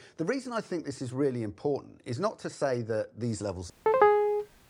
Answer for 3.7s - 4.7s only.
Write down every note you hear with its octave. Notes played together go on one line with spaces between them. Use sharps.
A4
C5
G#4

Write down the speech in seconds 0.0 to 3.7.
the reason I think this is really important is not to say that these levels